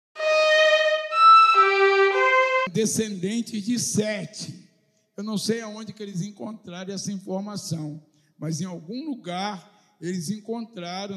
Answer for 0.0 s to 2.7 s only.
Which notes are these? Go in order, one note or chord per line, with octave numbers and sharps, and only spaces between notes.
D#5
E6
G4
C5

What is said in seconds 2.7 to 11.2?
descendentes de Sete. Eu não sei aonde que eles encontraram essa informação, mas em algum lugar eles encontraram,